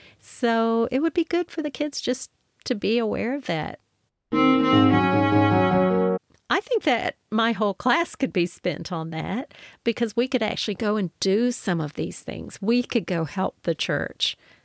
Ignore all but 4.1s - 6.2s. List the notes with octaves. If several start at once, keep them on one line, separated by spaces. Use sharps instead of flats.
D#3 C4
D#3
C4
G#2
F#3 C#4
G#2
G#2
F#3
F#3
A#3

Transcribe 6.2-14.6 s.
I think that my whole class could be spent on that because we could actually go and do some of these things. We could go help the church.